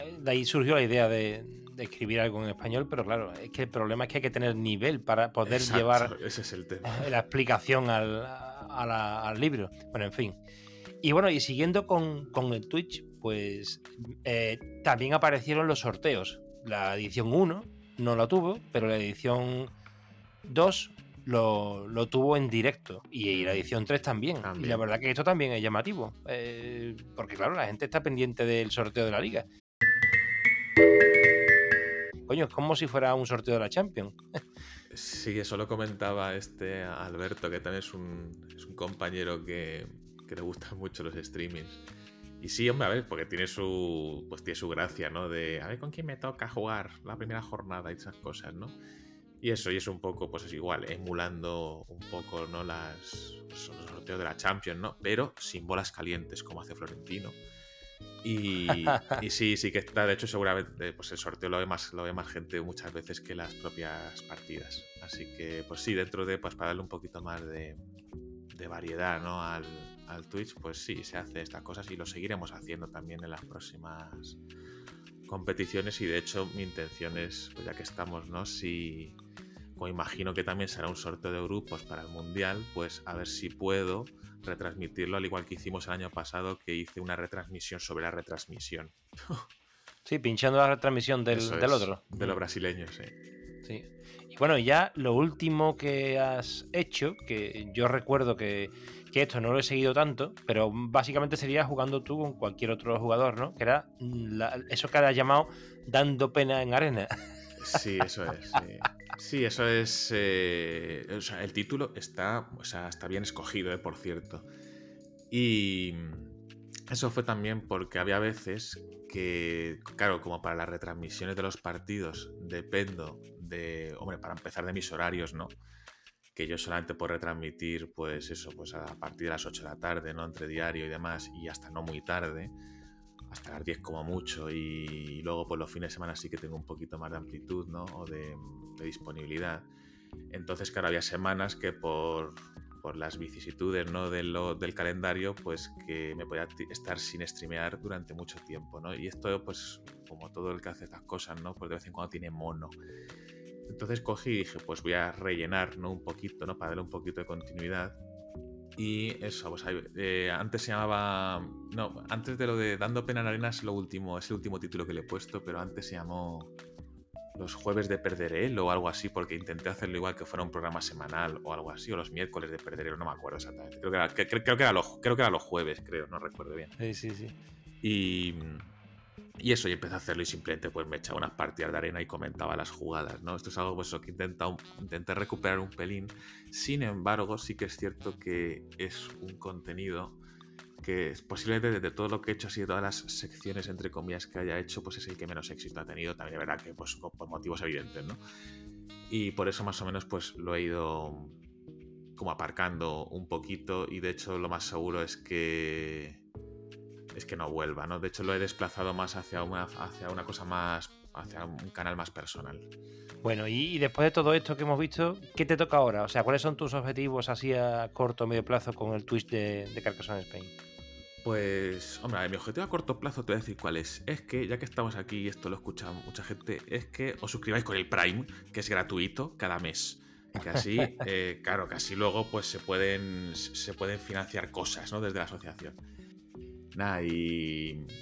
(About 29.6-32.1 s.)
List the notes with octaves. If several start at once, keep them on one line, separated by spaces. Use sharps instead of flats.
A6 B6
B6
A#6 C7
B6 C#7
E4 G#4 B4 D5 A#6 C7
G#6 A#6
C#7
A#6 C7
A6 B6
G#6 A#6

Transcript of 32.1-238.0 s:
Coño, es como si fuera un sorteo de la Champions. sí, eso lo comentaba este Alberto, que también es un, es un compañero que, que le gustan mucho los streamings y sí, hombre, a ver, porque tiene su, pues tiene su gracia, ¿no? De a ver con quién me toca jugar la primera jornada y esas cosas, ¿no? Y eso, y es un poco, pues es igual, emulando un poco, ¿no? Las, pues, los sorteos de la Champions, ¿no? Pero sin bolas calientes, como hace Florentino. Y, sí, sí que está, de hecho, seguramente, pues el sorteo lo ve más, lo ve más gente muchas veces que las propias partidas. Así que, pues sí, dentro de, pues para darle un poquito más de, de variedad ¿no? al, al, Twitch, pues sí, se hace estas cosas y lo seguiremos haciendo también en las próximas competiciones y de hecho mi intención es, pues ya que estamos, ¿no? Si, como imagino que también será un sorteo de grupos para el Mundial, pues a ver si puedo retransmitirlo al igual que hicimos el año pasado que hice una retransmisión sobre la retransmisión. Sí, pinchando la retransmisión del, del otro. De los brasileños, sí. Sí. Y bueno, ya lo último que has hecho, que yo recuerdo que, esto no lo he seguido tanto, pero básicamente sería jugando tú con cualquier otro jugador, ¿no? Que era eso que has llamado dando pena en arena. Sí, eso es. Sí, eso es. Eh, o sea, el título está, o sea, está bien escogido, eh, por cierto. Y eso fue también porque había veces que, claro, como para las retransmisiones de los partidos dependo de, hombre, para empezar de mis horarios, ¿no? que yo solamente puedo retransmitir, pues eso, pues a partir de las 8 de la tarde, ¿no? Entre diario y demás, y hasta no muy tarde, hasta las 10 como mucho, y, luego por pues, los fines de semana sí que tengo un poquito más de amplitud, ¿no? O de, disponibilidad. Entonces, claro, había semanas que por, por las vicisitudes ¿no? de lo, del calendario, pues que me podía estar sin streamear durante mucho tiempo, ¿no? Y esto, pues, como todo el que hace estas cosas, ¿no? Pues de vez en cuando tiene mono. Entonces cogí y dije, pues voy a rellenar ¿no? un poquito, ¿no? Para darle un poquito de continuidad. Y eso, pues eh, antes se llamaba. No, antes de lo de Dando Pena en Arena es lo último, es el último título que le he puesto, pero antes se llamó Los jueves de Perderé o algo así, porque intenté hacerlo igual que fuera un programa semanal o algo así, o los miércoles de Perderé, no me acuerdo exactamente. Creo que era, creo que era, los, creo que era los jueves, creo, no recuerdo bien. Sí, sí, sí. Y y eso, y empecé a hacerlo y simplemente pues me echaba unas partidas de arena y comentaba las jugadas, ¿no? Esto es algo pues, que intenta, intenté recuperar un pelín. Sin embargo, sí que es cierto que es un contenido que posiblemente de todo lo que he hecho, así de todas las secciones, entre comillas, que haya hecho, pues es el que menos éxito ha tenido. También de verdad que pues por motivos evidentes, ¿no? Y por eso más o menos pues lo he ido como aparcando un poquito y de hecho lo más seguro es que es que no vuelva, ¿no? De hecho, lo he desplazado más hacia una, hacia una cosa más, hacia un canal más personal. Bueno, y, después de todo esto que hemos visto, ¿qué te toca ahora? O sea, ¿cuáles son tus objetivos así a corto o medio plazo con el Twitch de, de Carcassonne Spain? Pues, hombre, mi objetivo a corto plazo te voy a decir cuál es. Es que, ya que estamos aquí y esto lo escucha mucha gente, es que os suscribáis con el Prime, que es gratuito cada mes. Que así, eh, claro, que así luego pues se pueden, se pueden financiar cosas, ¿no? Desde la asociación. Nada, y.